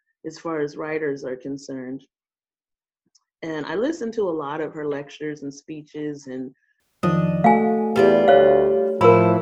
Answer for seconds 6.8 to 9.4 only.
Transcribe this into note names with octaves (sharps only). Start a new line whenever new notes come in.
F2 D#3 F3 D4 D#5
A3 F#4 A4 F5 G#5
E2 G3 F4 D5
D2 C#5 F5
A2 E3 F3 E4 A#4 B5